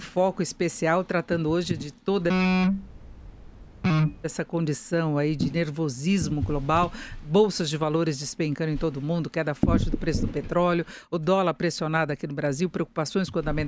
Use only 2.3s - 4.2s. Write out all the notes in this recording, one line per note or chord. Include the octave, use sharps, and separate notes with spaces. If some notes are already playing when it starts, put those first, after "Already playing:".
Already playing: F#3
F#3
D#3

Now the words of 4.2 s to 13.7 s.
essa condição aí de nervosismo global, bolsas de valores despencando em todo mundo, queda forte do preço do petróleo, o dólar pressionado aqui no Brasil, preocupações com o andamento